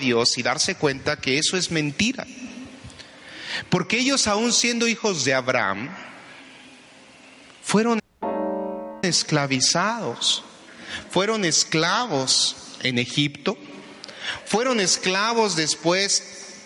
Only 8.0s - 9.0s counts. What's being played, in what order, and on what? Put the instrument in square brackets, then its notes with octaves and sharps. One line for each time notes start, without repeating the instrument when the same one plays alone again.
[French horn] G3 [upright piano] A3 D#4 [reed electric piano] C#5 F5 A5